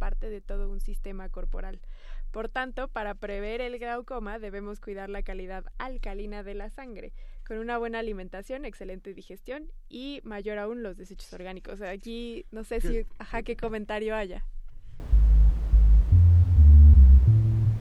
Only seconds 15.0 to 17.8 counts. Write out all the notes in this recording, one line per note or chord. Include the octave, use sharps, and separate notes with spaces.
G#1
G#1
F2
D2
C2
A2